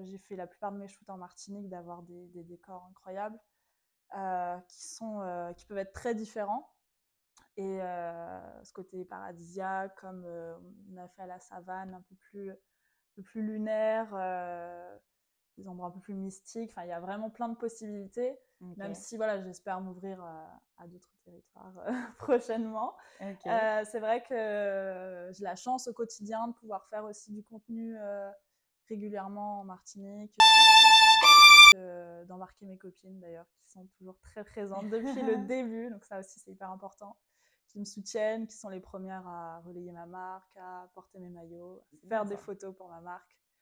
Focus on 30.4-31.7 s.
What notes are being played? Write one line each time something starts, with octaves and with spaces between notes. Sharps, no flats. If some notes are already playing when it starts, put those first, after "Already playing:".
Already playing: A5
D6